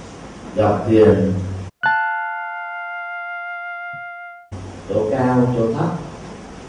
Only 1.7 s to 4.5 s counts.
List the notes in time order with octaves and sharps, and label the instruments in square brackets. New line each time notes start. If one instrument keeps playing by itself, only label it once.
[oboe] F5 [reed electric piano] A5 F#6